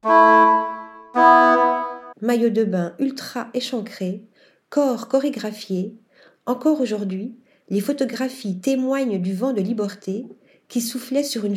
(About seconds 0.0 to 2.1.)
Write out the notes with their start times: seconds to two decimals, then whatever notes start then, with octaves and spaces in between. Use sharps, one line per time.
0.04 A3 E4
1.15 B3 E4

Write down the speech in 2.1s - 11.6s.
maillots de bain ultra échancrés, corps chorégraphiés, encore aujourd'hui, les photographies témoignent du vent de liberté qui soufflait sur une